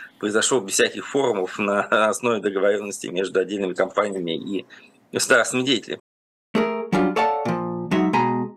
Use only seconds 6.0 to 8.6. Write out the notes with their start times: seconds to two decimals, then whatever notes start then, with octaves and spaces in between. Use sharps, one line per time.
6.55 A3 G#4 A#4
6.93 F#3 G3 C#4 D4 F4
7.16 A4 C#5 D5 F5 F#5 A5
7.45 A#2 F3
7.91 F#3 G#3 D#4 F#4 E5
8.13 B2 G#3 G#4 G#5 A#5 B5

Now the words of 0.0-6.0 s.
произошел без всяких форумов на основе договоренности между отдельными компаниями и государственными деятелями.